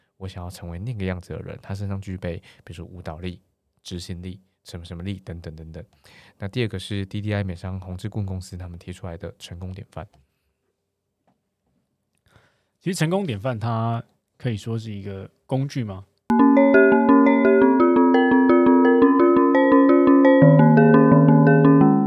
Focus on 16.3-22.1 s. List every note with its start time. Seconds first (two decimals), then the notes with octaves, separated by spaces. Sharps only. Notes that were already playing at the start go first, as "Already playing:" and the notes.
Already playing: A#3
16.39 C#4
16.57 C#5
16.74 G4
16.92 A#3
17.09 C#4
17.26 C#5
17.45 G4
17.62 C4
17.80 F4
17.96 C4
18.14 A#4
18.31 C4
18.49 F4
18.66 C4
18.85 A#4
19.02 C#4
19.20 F4
19.37 C#4
19.55 C5
19.72 C#4
19.89 F4
20.07 C#4
20.25 C5
20.42 D#3
20.59 A#3
20.77 G#4
20.94 C#4
21.12 D#3
21.28 A#3
21.47 G#4
21.65 C#4
21.81 G#3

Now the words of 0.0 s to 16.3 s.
我想要成为那个样子的人，他身上具备比如说舞蹈力、执行力、什么什么力等等等等。那第二个是 DDI 美商宏志顾问公司他们提出来的成功典范。其实成功典范它。可以说是一个工具吗？